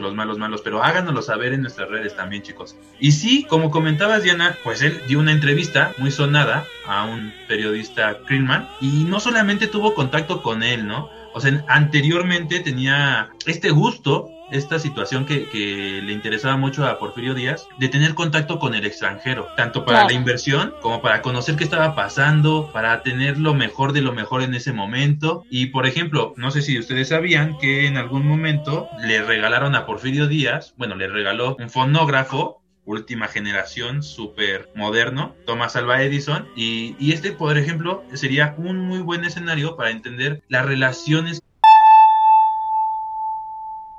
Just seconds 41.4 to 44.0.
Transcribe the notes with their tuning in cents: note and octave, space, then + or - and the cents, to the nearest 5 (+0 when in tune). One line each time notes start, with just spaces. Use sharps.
A5 -5